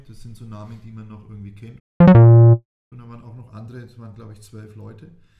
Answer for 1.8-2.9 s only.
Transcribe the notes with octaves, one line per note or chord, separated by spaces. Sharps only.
F3
F#3
A#2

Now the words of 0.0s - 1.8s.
Das sind so Namen, die man noch irgendwie kennt.